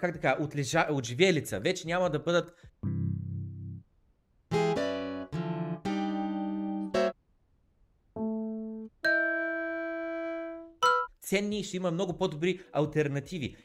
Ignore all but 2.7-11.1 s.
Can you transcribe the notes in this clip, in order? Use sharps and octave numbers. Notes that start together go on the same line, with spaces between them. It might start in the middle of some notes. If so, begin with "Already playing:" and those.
G2 C3 E3
E3 G#3 G4 G#4
F#2 C#4 B4 D5 E5
D3 E3 F3
G3 D4 D#4 G4
G3 A#3 F#4 C5 C#5 E5
A3
E4 D#5 G6
B4 B5 E6 F6